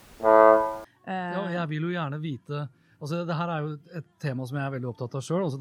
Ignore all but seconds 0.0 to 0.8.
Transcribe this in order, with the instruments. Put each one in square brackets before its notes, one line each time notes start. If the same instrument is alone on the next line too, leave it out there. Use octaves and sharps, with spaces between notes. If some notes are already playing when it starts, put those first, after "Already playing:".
[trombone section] A2